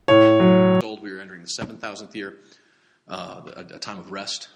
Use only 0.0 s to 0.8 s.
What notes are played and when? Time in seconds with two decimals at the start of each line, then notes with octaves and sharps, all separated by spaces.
0.08 A2 C#5
0.40 F#3